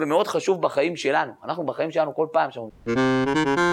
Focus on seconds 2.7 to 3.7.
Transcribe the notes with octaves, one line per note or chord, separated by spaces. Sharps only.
A#2
C3
C#3
D#3
C#3
F3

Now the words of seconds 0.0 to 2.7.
ומאוד חשוב בחיים שלנו. אנחנו בחיים שלנו כל פעם שאנחנו